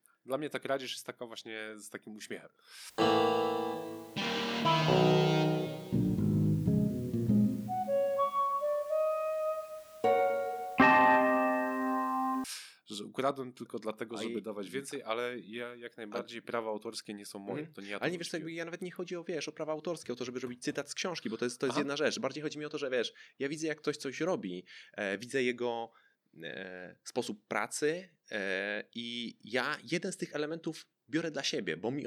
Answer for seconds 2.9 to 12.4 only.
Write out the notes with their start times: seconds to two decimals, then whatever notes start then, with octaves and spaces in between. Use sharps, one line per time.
2.98 A2 E3 A#3
4.17 G3 A#3
4.65 D#3 E4
4.88 B1
5.92 B1 A#2 D3
6.18 G#1 G#2 B2
6.66 A#1 F2 C#3 G#3
6.90 B2
7.13 A#2
7.28 A#2 G#3 C4
7.68 F#5
7.87 C#5
8.17 C#6
8.61 D5
8.89 D#5
10.04 A#4 C#5 F#5
10.80 C4 G4 D#5 A5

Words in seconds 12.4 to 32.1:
Że ukradłem tylko dlatego, żeby i... dawać więcej, ale ja jak najbardziej prawa autorskie nie są moje. Mhm. To nie ja ale nie wiesz, jakby ja nawet nie chodzi o wiesz, o prawa autorskie, o to, żeby robić cytat z książki, bo to jest, to jest jedna rzecz. Bardziej chodzi mi o to, że wiesz, ja widzę, jak ktoś coś robi, e, widzę jego e, sposób pracy e, i ja jeden z tych elementów biorę dla siebie, bo mi